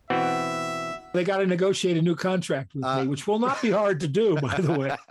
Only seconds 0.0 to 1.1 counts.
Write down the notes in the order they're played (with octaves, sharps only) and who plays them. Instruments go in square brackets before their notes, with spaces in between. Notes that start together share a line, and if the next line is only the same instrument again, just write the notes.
[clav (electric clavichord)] B2 E3 C4 [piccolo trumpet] E5 [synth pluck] F#5